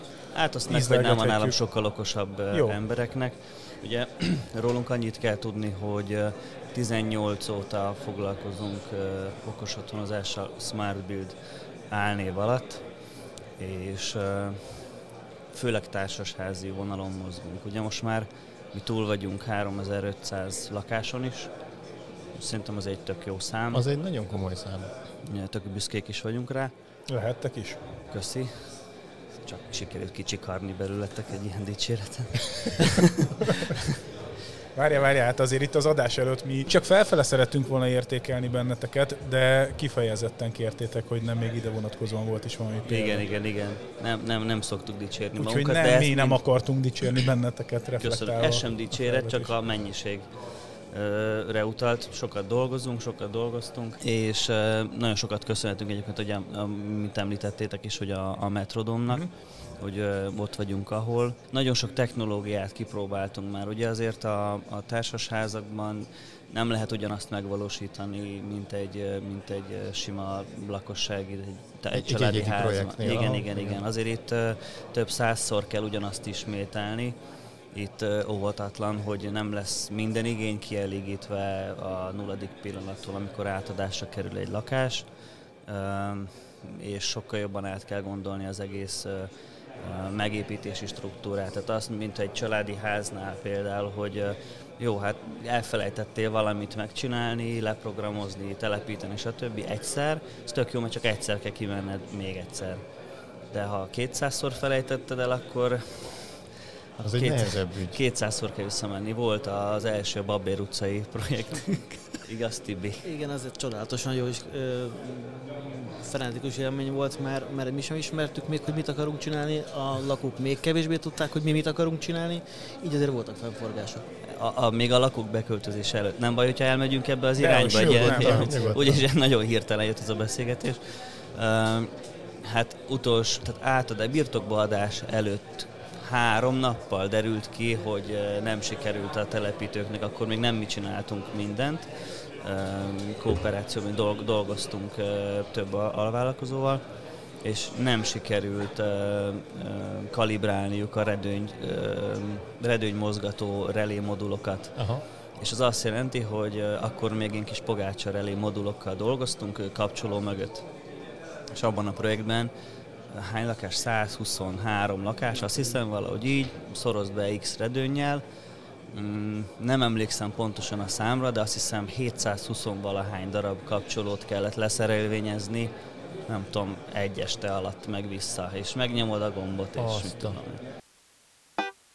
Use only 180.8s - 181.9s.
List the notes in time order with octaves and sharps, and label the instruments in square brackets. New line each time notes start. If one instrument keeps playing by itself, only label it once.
[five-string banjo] G4 B4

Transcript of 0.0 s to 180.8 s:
Hát azt meg, hogy nem van nálam sokkal okosabb Jó. embereknek. Ugye rólunk annyit kell tudni, hogy 18 óta foglalkozunk okos otthonozással Smart Build álnév alatt, és főleg társasházi vonalon mozgunk. Ugye most már mi túl vagyunk 3500 lakáson is, szerintem az egy tök jó szám. Az egy nagyon komoly szám. Tök büszkék is vagyunk rá. Lehettek is. Köszi. Csak sikerült kicsikarni belőletek egy ilyen dicséretet. Várja, várja, hát azért itt az adás előtt mi csak felfele szerettünk volna értékelni benneteket, de kifejezetten kértétek, hogy nem még ide vonatkozóan volt is valami példa. Igen, igen, igen. Nem, nem, nem szoktuk dicsérni Úgyhogy magunkat. nem, de mi nem mind... akartunk dicsérni benneteket reflektálva. Köszönöm. Ez sem dicséret, csak a mennyiség re utalt, sokat dolgozunk, sokat dolgoztunk, és nagyon sokat köszönhetünk egyébként, hogy, mint említettétek is, hogy a, a Metrodomnak, uh-huh hogy ott vagyunk, ahol. Nagyon sok technológiát kipróbáltunk már, ugye azért a, a társasházakban nem lehet ugyanazt megvalósítani, mint egy, mint egy sima lakossági, egy, egy családi házban. Igen, igen, igen, igen. Azért itt több százszor kell ugyanazt ismételni, itt óvatatlan, hogy nem lesz minden igény kielégítve a nulladik pillanattól, amikor átadásra kerül egy lakás, és sokkal jobban át kell gondolni az egész megépítési struktúrát. Tehát azt, mint egy családi háznál például, hogy jó, hát elfelejtettél valamit megcsinálni, leprogramozni, telepíteni, stb. egyszer, ez tök jó, mert csak egyszer kell kimenned még egyszer. De ha kétszázszor felejtetted el, akkor az egy két, nehezebb ügy. 200-szor kell visszamenni. Volt az első Babér utcai projektünk. Igaz, Tibi? Igen, az egy csodálatosan jó és ö, frenetikus élmény volt, mert, mert mi sem ismertük még, hogy mit akarunk csinálni, a lakók még kevésbé tudták, hogy mi mit akarunk csinálni, így azért voltak felforgások. A, a, még a lakók beköltözés előtt. Nem baj, hogyha elmegyünk ebbe az irányba? Úgyis nagyon hirtelen jött ez a beszélgetés. Uh, hát utolsó, tehát átad, birtokba adás előtt három nappal derült ki, hogy nem sikerült a telepítőknek, akkor még nem mi csináltunk mindent. Kooperációban dolgoztunk több alvállalkozóval, és nem sikerült kalibrálniuk a redőny, redőny mozgató relé modulokat. Aha. És az azt jelenti, hogy akkor még én kis pogácsa relé modulokkal dolgoztunk kapcsoló mögött. És abban a projektben hány lakás? 123 lakás, azt hiszem valahogy így, szorozd be X redőnnyel, mm, nem emlékszem pontosan a számra, de azt hiszem 720 valahány darab kapcsolót kellett leszerelvényezni, nem tudom, egy este alatt meg vissza, és megnyomod a gombot, és mit tudom.